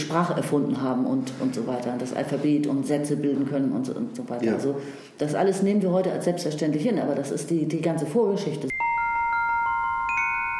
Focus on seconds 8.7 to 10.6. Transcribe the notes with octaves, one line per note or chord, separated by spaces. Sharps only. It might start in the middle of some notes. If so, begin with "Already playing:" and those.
Already playing: C7
A#5
F6
A#5
F6
A#5
C6
C6
C6
D#7
F#6 C#7
F#6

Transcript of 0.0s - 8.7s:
Sprache erfunden haben und, und so weiter, das Alphabet und Sätze bilden können und so, und so weiter. Ja. Also das alles nehmen wir heute als selbstverständlich hin, aber das ist die, die ganze Vorgeschichte